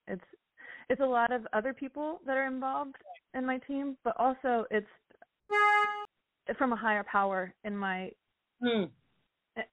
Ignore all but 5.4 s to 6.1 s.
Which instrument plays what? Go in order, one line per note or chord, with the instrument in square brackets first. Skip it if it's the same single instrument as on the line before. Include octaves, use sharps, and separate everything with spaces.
[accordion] G#4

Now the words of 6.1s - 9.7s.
from a higher power in my Hmm.